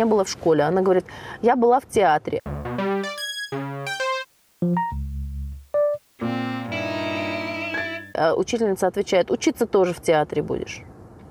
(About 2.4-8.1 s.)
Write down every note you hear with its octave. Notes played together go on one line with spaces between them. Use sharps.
D2
B2
G3
D5
G#6
C#3
G5
C5
F3
A#5
C#2
D5
A#2 C4
G2 D#4 E4
G#6 A6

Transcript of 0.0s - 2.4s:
было в школе? Она говорит, я была в театре.